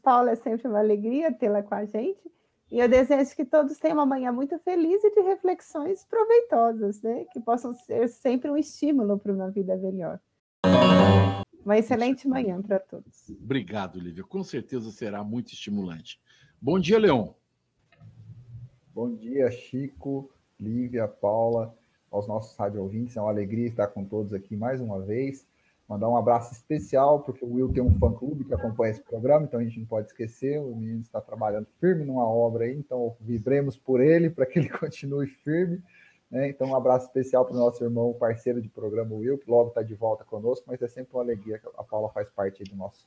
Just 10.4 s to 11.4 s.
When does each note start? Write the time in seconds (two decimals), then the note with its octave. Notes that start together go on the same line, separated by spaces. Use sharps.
10.64 F#2
10.73 B2
10.82 F#3
10.90 F#2
10.99 G2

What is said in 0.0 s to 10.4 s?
Paula, é sempre uma alegria tê-la com a gente. E eu desejo que todos tenham uma manhã muito feliz e de reflexões proveitosas, né? Que possam ser sempre um estímulo para uma vida melhor.